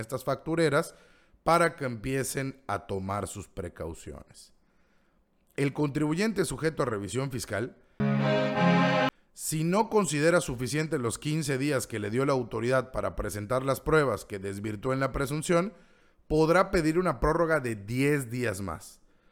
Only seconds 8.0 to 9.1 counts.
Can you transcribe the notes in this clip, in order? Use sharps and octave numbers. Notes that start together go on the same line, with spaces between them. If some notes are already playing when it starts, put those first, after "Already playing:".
Already playing: C#3 G#3
C4 D#4
C#3 F3 G#3 C4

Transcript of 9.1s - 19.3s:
si no considera suficiente los 15 días que le dio la autoridad para presentar las pruebas que desvirtúen la presunción, podrá pedir una prórroga de 10 días más.